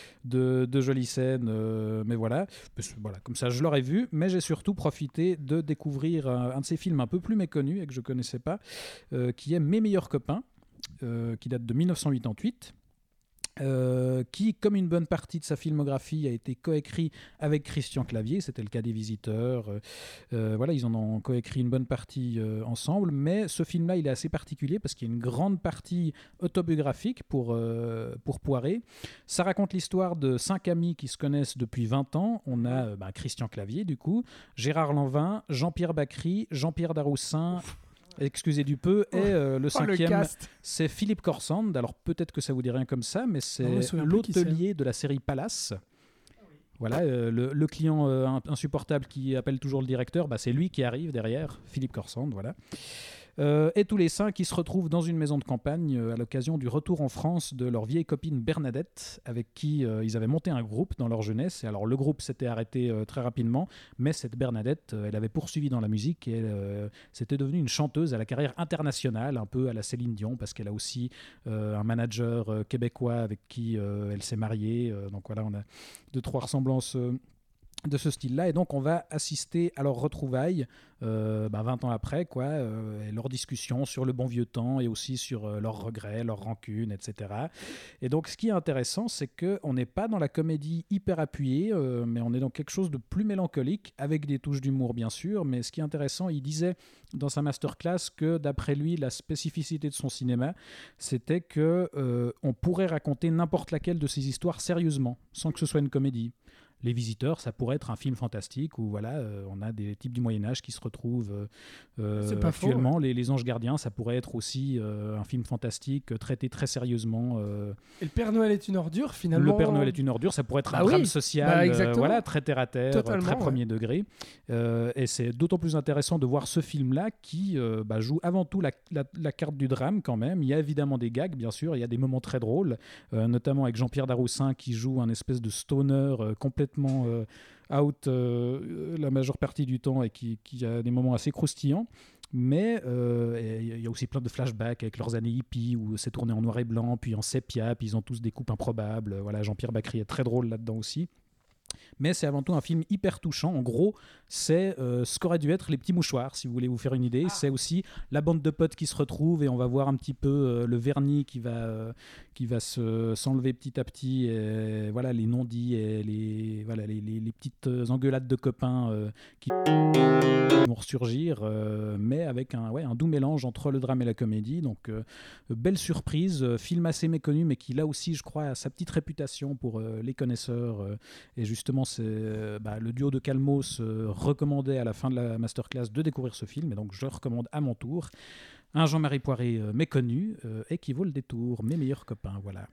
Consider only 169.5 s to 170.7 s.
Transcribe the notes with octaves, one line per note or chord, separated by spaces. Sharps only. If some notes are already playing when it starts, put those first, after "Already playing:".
Already playing: F#3 G#4
D#3
C3
C3
C#3 E4